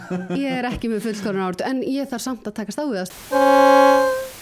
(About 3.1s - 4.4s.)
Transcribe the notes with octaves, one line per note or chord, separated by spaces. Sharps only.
C#4 C5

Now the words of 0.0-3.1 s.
ég er ekki með fullkorun áratu en ég þarf samt að takast á við það